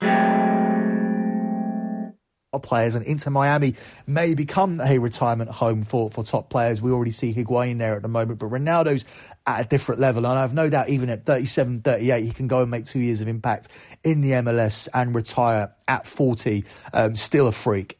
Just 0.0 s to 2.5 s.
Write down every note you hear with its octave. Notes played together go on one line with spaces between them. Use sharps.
F#3 G#3 A3 C4 G4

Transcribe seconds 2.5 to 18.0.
of players, and Inter Miami may become a retirement home for, for top players. We already see Higuain there at the moment, but Ronaldo's at a different level, and I've no doubt even at 37, 38, he can go and make two years of impact in the MLS and retire at 40, um, still a freak